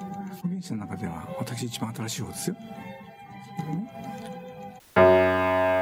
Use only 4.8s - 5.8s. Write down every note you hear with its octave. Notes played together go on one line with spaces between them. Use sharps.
F#2